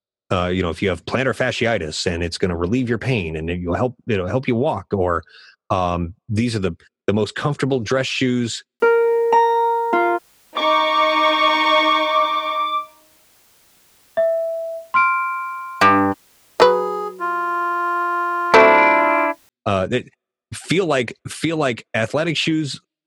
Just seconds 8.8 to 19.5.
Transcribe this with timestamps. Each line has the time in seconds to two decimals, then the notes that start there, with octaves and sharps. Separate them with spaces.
8.82 A#4
9.32 A#5
9.93 F4
10.57 D#4 C#6 D6
14.17 E5
14.94 C6 F6 D7
15.81 G2
16.60 F#3 G#4 B4
17.20 F4
18.54 F#3 A3 C4 D4 E4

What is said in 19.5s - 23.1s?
uh, that feel like feel like athletic shoes,